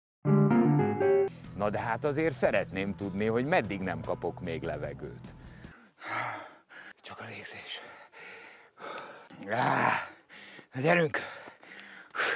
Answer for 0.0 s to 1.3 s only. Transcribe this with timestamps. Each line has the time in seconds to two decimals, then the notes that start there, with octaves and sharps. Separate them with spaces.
0.25 D3 G3 G#3
0.50 A#3 C4 F4 A#4
0.65 D3
0.79 G#2 F#4 G#4
1.00 G4 C#5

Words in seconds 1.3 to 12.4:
Na de hát azért szeretném tudni, hogy meddig nem kapok még levegőt. Csak a légzés. Gyerünk!